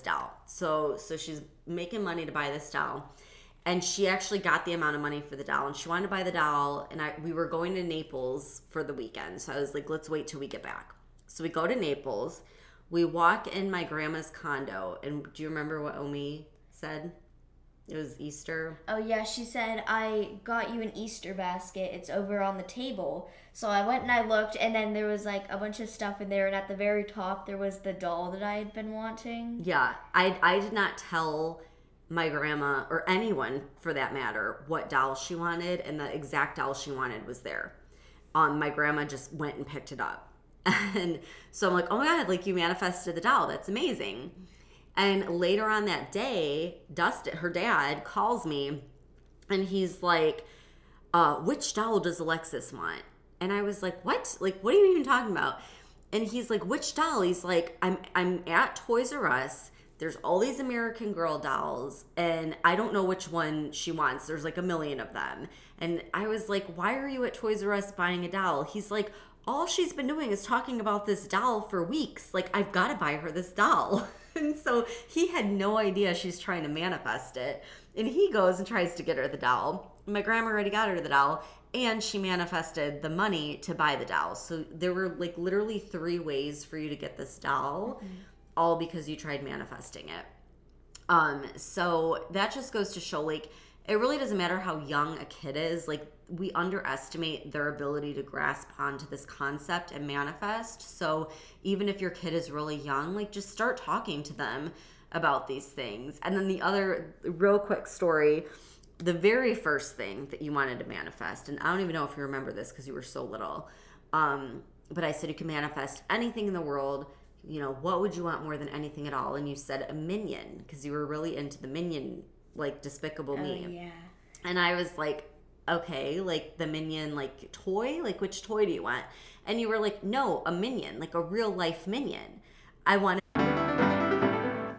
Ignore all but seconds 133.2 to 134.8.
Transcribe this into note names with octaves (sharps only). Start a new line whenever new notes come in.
D2 D3 G3
B3
E4
D4
A1 G2 G3 B3
D4
E4
G4
B1 A2 G3 G4
A4
B3
A3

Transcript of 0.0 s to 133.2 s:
doll so so she's making money to buy this doll and she actually got the amount of money for the doll and she wanted to buy the doll and i we were going to naples for the weekend so i was like let's wait till we get back so we go to naples we walk in my grandma's condo and do you remember what omi said it was easter Oh yeah, she said I got you an Easter basket. It's over on the table. So I went and I looked, and then there was like a bunch of stuff in there, and at the very top there was the doll that I had been wanting. Yeah, I I did not tell my grandma or anyone for that matter what doll she wanted, and the exact doll she wanted was there. Um, my grandma just went and picked it up, and so I'm like, oh my god, like you manifested the doll. That's amazing. And later on that day, Dustin, her dad, calls me, and he's like, uh, "Which doll does Alexis want?" And I was like, "What? Like, what are you even talking about?" And he's like, "Which doll?" He's like, "I'm I'm at Toys R Us. There's all these American Girl dolls, and I don't know which one she wants. There's like a million of them." And I was like, "Why are you at Toys R Us buying a doll?" He's like, "All she's been doing is talking about this doll for weeks. Like, I've got to buy her this doll." and so he had no idea she's trying to manifest it. And he goes and tries to get her the doll. My grandma already got her the doll, and she manifested the money to buy the doll. So there were like literally three ways for you to get this doll, mm-hmm. All because you tried manifesting it. Um, so that just goes to show like it really doesn't matter how young a kid is, like we underestimate their ability to grasp onto this concept and manifest. So even if your kid is really young, like just start talking to them about these things. And then the other real quick story, the very first thing that you wanted to manifest, and I don't even know if you remember this because you were so little. Um, but I said you can manifest anything in the world you know, what would you want more than anything at all? And you said a minion because you were really into the minion, like Despicable Me. Oh, yeah. And I was like, okay, like the minion, like toy, like which toy do you want? And you were like, no, a minion, like a real life minion. I want